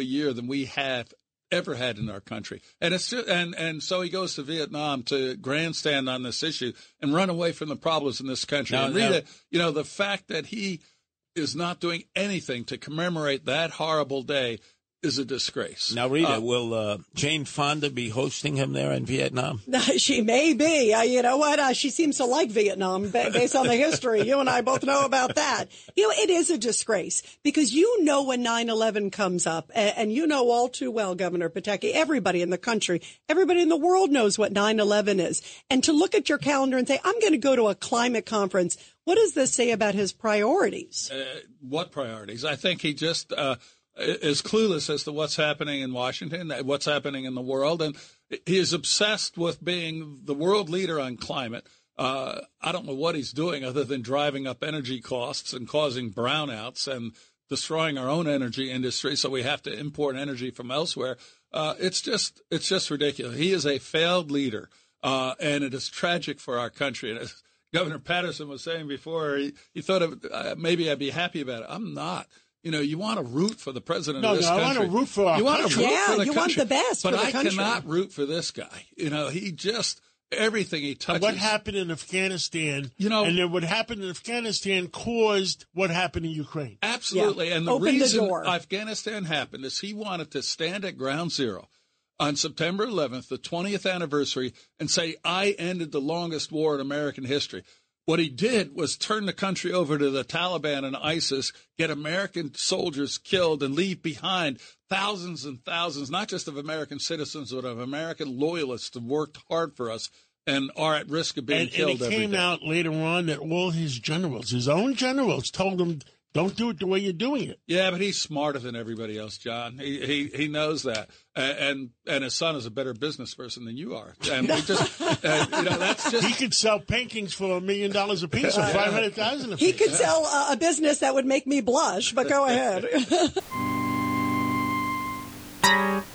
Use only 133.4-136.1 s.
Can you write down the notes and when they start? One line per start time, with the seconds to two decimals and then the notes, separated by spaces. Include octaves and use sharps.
133.52 G2 B2 C6
135.64 G3 G#4 C#5 A#5 B5 A#6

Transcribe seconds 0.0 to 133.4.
year than we have ever had in our country. And it's just, and, and so he goes to Vietnam to grandstand on this issue and run away from the problems in this country. Now- and Rita, now- you know, the fact that he is not doing anything to commemorate that horrible day is a disgrace. Now, Rita, Uh, will uh, Jane Fonda be hosting him there in Vietnam? she may be. Uh, you know what? Uh, she seems to like Vietnam based on the history. You and I both know about that. You know, it is a disgrace because you know when 9-11 comes up and, and you know all too well, Governor Pataki, everybody in the country, everybody in the world knows what 9-11 is. And to look at your calendar and say, I'm going to go to a climate conference. What does this say about his priorities? uh, what priorities? I think he just uh, is clueless as to what's happening in Washington, what's happening in the world, and he is obsessed with being the world leader on climate. Uh, I don't know what he's doing other than driving up energy costs and causing brownouts and destroying our own energy industry. So we have to import energy from elsewhere. Uh, it's just, it's just ridiculous. He is a failed leader. Uh, and it is tragic for our country. And as Governor Paterson was saying before, he, he thought of, uh, maybe I'd be happy about it. I'm not. You know, you want to root for the president No, of this no, I country. wanna root for our you want to country. root Yeah, for the you want the best But for the I country. cannot root for this guy. You know, he just everything he touches. What happened in Afghanistan, You know- and then what happened in Afghanistan caused what happened in Ukraine. Absolutely. Yeah. And the Open reason door. Afghanistan happened is he wanted to stand at ground zero on September 11th, the 20th anniversary, and say, I ended the longest war in American history. What he did was turn the country over to the Taliban and ISIS, get American soldiers killed, and leave behind thousands and thousands, not just of American citizens, but of American loyalists who worked hard for us and are at risk of being And, and killed it came day. out later on that all his generals, his own generals, told him, "Don't do it the way you're doing it." Yeah, but he's smarter than everybody else, John. He he he knows that, and and, and his son is a better business person than you are. And we just, uh, you know, that's just He could sell paintings for a million dollars a piece, or five hundred thousand He could sell uh, a business that would make me blush, but go ahead.